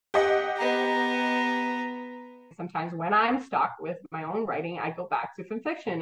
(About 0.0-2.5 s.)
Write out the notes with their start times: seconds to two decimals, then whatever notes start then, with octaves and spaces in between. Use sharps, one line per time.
0.14 G4 D#5 F#5
0.57 B3 A#5